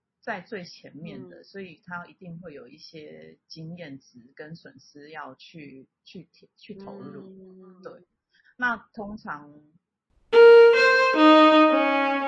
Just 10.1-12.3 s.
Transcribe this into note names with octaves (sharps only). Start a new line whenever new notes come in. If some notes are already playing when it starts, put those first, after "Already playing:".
A#4
C5
D#4
C#4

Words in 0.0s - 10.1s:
在最前面嗯的，所以他一定会有一些经验值跟损失要去去去去投入。嗯对那通常